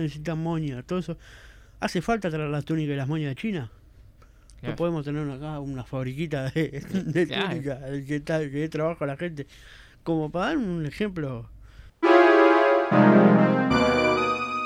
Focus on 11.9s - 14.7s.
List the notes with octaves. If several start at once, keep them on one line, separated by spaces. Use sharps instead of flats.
E4 F4 G4 G#4 C#5
C3 D#3 F3 G3 G#3
C4
D#2 B2 D6 F#6 D7
D#6